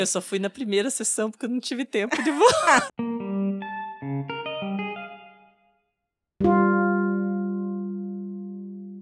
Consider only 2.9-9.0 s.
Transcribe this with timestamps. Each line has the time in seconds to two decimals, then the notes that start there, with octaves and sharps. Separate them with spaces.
2.99 A#3
3.20 G3
3.62 A5
4.02 C#3
4.30 A#4
4.46 D#5
4.62 G3
4.79 G#4
4.96 F5
6.41 G3 F4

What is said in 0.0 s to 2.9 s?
Eu só fui na primeira sessão porque eu não tive tempo de voar.